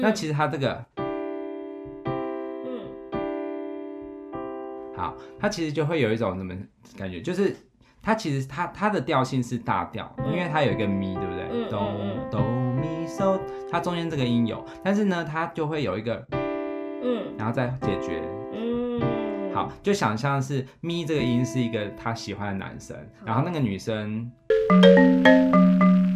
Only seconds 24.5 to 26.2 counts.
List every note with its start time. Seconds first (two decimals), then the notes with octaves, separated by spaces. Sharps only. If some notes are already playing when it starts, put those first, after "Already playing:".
Already playing: A4 C5
24.70 F#3
24.83 A#4 C#5
24.97 C4
25.25 C4 C5 D#5
25.53 F#3
25.81 F#3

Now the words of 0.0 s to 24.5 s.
那其实他这个，嗯，好，他其实就会有一种什么感觉？就是他其实他他的调性是大调、嗯，因为它有一个咪，对不对？哆哆咪嗦，它中间这个音有，但是呢，它就会有一个，嗯，然后再解决，嗯，好，就想象是咪这个音是一个他喜欢的男生，嗯、然后那个女生